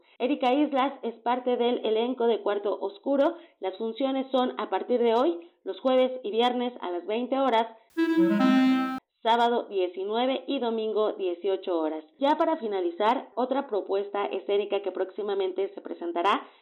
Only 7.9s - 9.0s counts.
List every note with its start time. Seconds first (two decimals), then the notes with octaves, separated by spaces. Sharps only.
7.98 E4
8.08 E4
8.19 F#3
8.29 G#3
8.40 C4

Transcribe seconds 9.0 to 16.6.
sábado 19 y domingo 18 horas. Ya para finalizar, otra propuesta escénica que próximamente se presentará